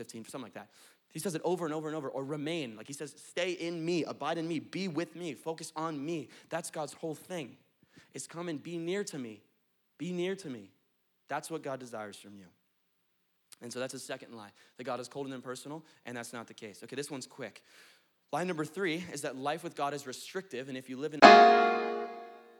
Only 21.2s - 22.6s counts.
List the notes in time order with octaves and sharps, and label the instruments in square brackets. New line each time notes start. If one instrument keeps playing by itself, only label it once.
[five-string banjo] G#3 A#3 F4 F#4 G#4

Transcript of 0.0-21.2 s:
15, something like that. He says it over and over and over, or remain. Like he says, stay in me, abide in me, be with me, focus on me. That's God's whole thing. It's come and be near to me. Be near to me. That's what God desires from you. And so that's a second lie that God is cold and impersonal, and that's not the case. Okay, this one's quick. Line number three is that life with God is restrictive, and if you live in